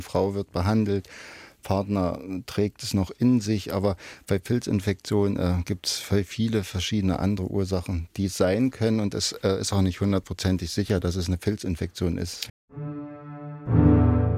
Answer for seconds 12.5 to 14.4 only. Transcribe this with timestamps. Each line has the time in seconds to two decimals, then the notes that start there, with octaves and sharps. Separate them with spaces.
12.72 D3
13.67 E2 A2 D3